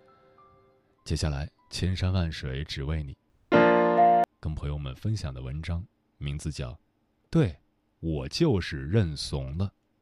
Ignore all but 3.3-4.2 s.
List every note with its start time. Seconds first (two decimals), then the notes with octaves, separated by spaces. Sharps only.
3.52 F3 A#3 D4 F4
3.98 F5